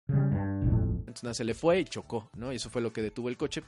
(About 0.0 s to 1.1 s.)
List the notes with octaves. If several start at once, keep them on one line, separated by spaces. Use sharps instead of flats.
C#3 G3
G2
D#1 G#1 F2 A2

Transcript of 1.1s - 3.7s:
Entonces nada, se le fue y chocó, ¿no? Y eso fue lo que detuvo el coche.